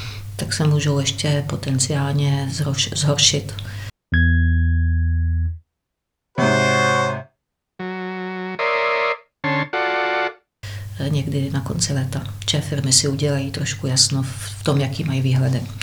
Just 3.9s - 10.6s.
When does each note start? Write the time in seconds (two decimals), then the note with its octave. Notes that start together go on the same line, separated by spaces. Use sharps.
4.12 E2 G#6
6.38 G#2 C3 F#4 C5 C#5
7.79 F#3
8.59 A#4 C#5 D5 E5 C6 D#6
9.44 D3 C#4 C#5 A5 C6
9.73 F4 F#4 A4 D5 F#5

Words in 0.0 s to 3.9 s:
tak se můžou ještě potenciálně zhoršit